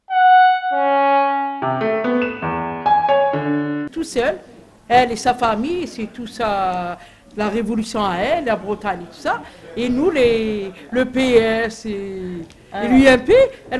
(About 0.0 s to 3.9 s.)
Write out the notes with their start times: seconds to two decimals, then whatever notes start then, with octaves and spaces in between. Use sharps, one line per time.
0.11 F#5
0.73 C#4
1.62 C3
1.81 A3
2.04 B3
2.22 E7
2.42 E2
2.86 G#5
3.09 C#5
3.33 D3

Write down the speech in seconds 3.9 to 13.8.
tout seul. Elle et sa famille, c'est tout ça, la révolution à elle, la Bretagne et tout ça. Et nous, les, le PS et, et l'UMP, elle